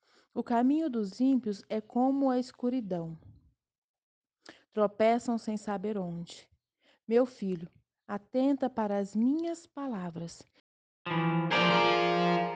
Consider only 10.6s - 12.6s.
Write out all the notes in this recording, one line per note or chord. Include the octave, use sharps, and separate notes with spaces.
E3 F3
F3 G#4 A#4 C5 D5
F4 C5